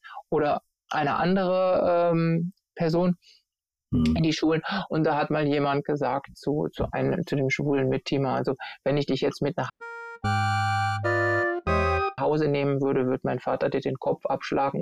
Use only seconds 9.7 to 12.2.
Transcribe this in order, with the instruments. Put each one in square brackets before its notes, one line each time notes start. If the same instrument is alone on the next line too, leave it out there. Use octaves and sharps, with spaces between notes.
[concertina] A#4
[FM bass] G#2 [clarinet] G5 [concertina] D6 F6 F#6
[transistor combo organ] F4 [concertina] B4 D#5 F6 [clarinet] D5
[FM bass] E2 [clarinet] G#3 [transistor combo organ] G4 D#6 [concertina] C5 C#5 E5
[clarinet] G5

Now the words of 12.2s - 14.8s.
Hause nehmen würde, würde mein Vater dir den Kopf abschlagen